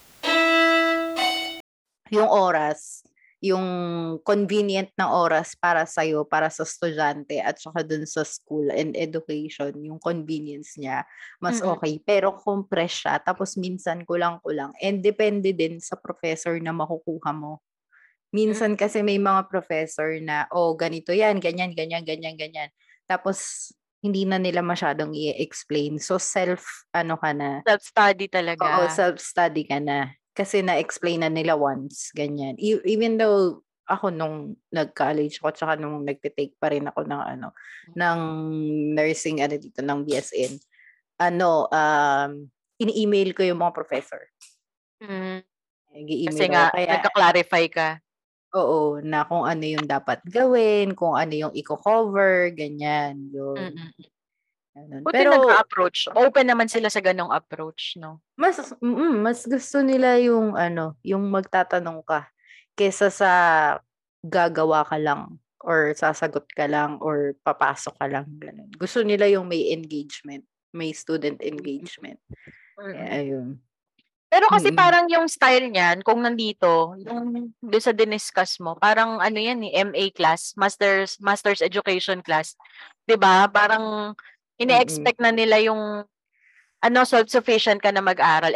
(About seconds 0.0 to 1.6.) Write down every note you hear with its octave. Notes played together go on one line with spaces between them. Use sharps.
E4
F#5